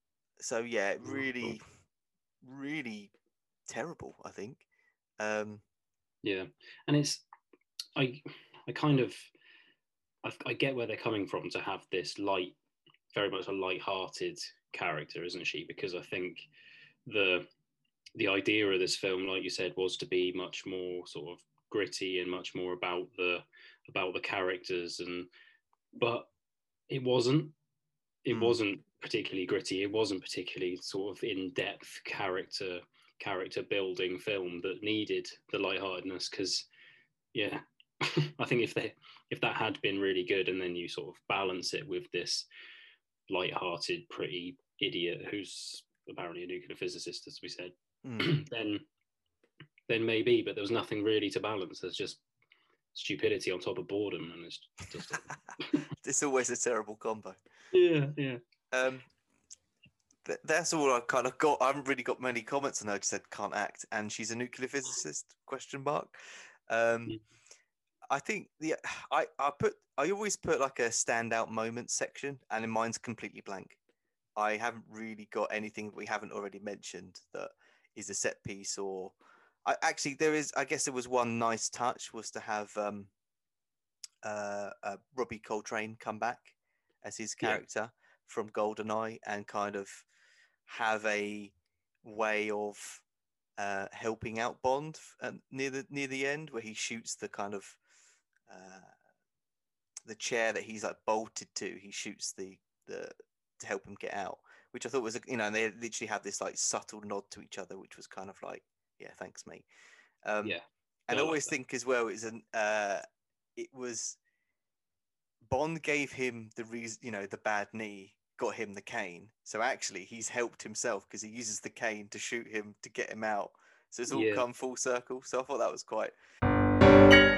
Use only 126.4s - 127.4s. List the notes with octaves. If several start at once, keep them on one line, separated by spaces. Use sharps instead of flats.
G1
G1 G3 D4 C#5
F6 G#6 A#6 C#7 F7 F#7